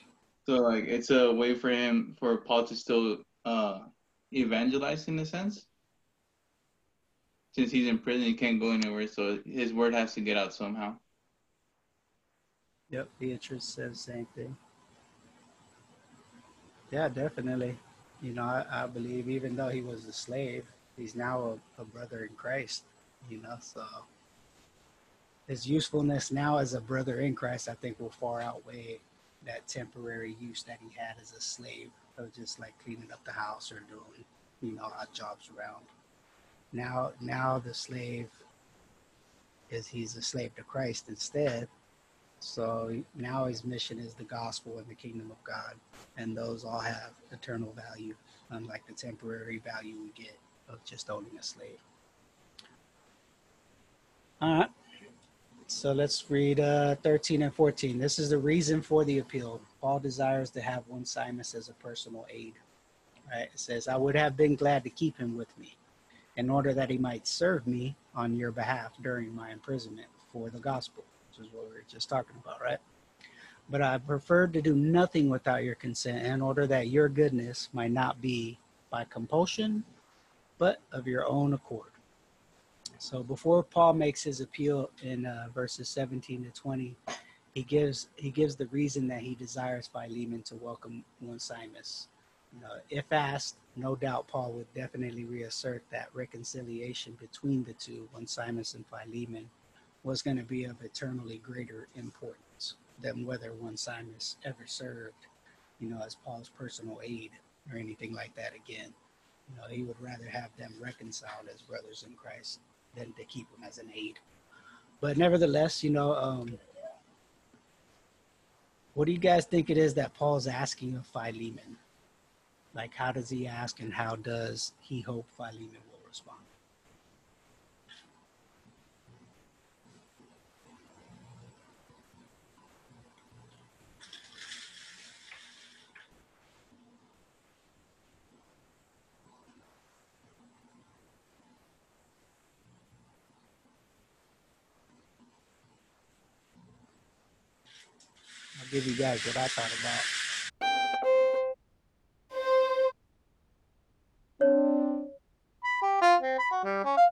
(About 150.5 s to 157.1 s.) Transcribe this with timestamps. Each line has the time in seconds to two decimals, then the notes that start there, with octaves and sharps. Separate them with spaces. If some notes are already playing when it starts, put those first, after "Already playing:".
150.61 G5
151.04 C5
152.33 C5
154.41 C4 D4 C#5
155.64 B5
155.82 G4
156.01 F4
156.21 C4
156.39 B5
156.51 F#4
156.64 G3
156.84 C#4
156.97 F5